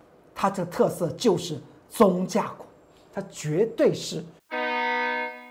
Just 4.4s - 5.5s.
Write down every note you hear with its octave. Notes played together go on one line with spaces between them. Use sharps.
B3 D#4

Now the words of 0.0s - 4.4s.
它的特色就是中价股，它绝对是